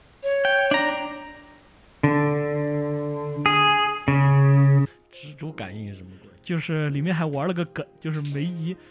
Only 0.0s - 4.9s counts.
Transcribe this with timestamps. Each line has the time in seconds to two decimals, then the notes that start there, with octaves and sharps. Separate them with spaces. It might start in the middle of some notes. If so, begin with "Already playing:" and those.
0.23 C#5
0.45 G5
0.71 D4 A#5
2.03 D3
3.46 G#4
4.08 C#3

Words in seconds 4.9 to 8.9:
蜘蛛感应是什么鬼？就是里面还玩了个梗，就是梅姨